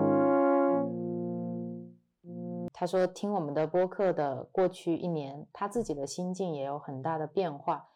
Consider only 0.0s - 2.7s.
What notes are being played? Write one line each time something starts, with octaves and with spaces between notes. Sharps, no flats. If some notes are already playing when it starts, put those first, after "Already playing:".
Already playing: G#2 D#3 C#4 F4
A#2 F3
A#2 F3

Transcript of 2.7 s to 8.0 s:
他说听我们的播客的过去一年，他自己的心境也有很大的变化。